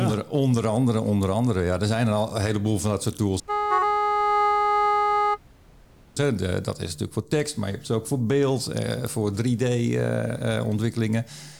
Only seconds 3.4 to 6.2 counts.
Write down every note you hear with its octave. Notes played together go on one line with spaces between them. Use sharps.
G#4
F#4
G#4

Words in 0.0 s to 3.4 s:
Onder, onder andere, onder andere. Ja, er zijn er al een heleboel van dat soort tools.